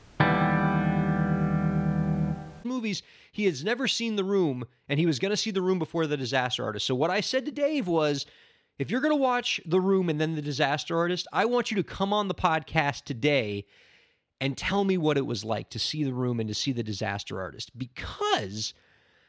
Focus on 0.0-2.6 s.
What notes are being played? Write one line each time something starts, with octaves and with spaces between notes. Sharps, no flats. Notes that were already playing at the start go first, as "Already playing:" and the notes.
D#2 D3 E3 G3 B3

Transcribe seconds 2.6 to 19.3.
movies. He has never seen The Room and he was going to see The Room before The Disaster Artist. So what I said to Dave was, if you're going to watch The Room and then The Disaster Artist, I want you to come on the podcast today and tell me what it was like to see The Room and to see The Disaster Artist because